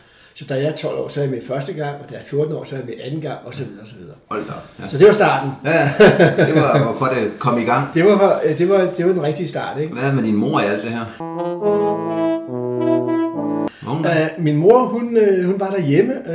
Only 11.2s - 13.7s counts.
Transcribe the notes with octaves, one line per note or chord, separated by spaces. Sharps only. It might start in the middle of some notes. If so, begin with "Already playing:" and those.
Already playing: E3
F3
A2 E3 G#3
E4
B2
E4
E4
A2 E3 D4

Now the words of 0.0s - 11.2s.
Så da jeg er 12 år, så er jeg med første gang, og da jeg er 14 år, så er jeg med anden gang, og så videre, og så videre. Hold da. Ja. Så det var starten. ja, det var hvorfor det kom i gang. Det var, for- øh, det var, det var den rigtige start, ikke? Hvad med din mor i alt det her?